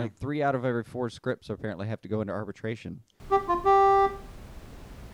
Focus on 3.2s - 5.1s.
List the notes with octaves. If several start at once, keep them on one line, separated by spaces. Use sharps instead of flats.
G4
F4
G4